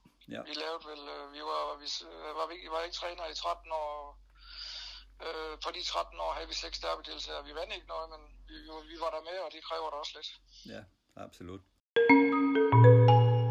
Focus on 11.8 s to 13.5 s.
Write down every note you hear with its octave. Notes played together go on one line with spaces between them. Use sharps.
A#4
C#4
D#6
A4
A#2
B4
G#5